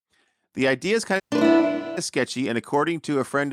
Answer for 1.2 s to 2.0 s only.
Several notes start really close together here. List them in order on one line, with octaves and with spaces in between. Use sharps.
D4 B4 C5 E4 B3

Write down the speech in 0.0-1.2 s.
the idea is kind